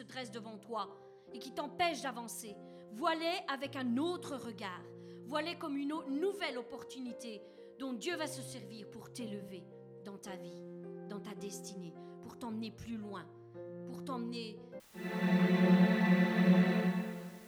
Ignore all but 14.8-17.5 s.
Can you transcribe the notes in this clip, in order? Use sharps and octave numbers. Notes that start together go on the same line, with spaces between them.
F3 F#3 A3 A5 B6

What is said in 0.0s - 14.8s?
dresse devant toi et qui t'empêche d'avancer, vois-les avec un autre regard. Vois-les comme une nouvelle opportunité dont Dieu va se servir pour t'élever dans ta vie, dans ta destinée, pour t'emmener plus loin, pour t'emmener